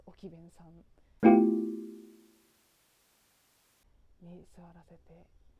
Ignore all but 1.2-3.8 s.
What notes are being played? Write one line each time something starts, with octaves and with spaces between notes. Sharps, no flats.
A3 B3 E4 F4 G4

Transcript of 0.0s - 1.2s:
置き弁さん